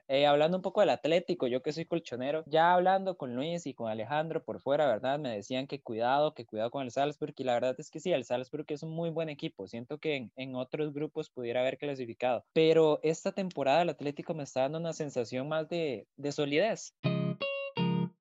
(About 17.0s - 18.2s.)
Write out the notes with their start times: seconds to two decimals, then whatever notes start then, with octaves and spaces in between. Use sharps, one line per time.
17.04 C#3 F3 G#3 D#5
17.42 C#5
17.77 C#3 F3 G#3 A#4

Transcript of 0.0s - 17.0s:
Eh, hablando un poco del Atlético, yo que soy colchonero, ya hablando con Luis y con Alejandro por fuera, ¿verdad? Me decían que cuidado, que cuidado con el Salzburg y la verdad es que sí, el Salzburg es un muy buen equipo, siento que en, en otros grupos pudiera haber clasificado, pero esta temporada el Atlético me está dando una sensación más de, de solidez,